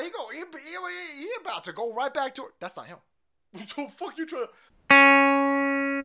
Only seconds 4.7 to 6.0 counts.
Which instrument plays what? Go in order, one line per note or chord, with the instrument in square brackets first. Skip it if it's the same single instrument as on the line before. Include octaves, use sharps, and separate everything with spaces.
[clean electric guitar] C#4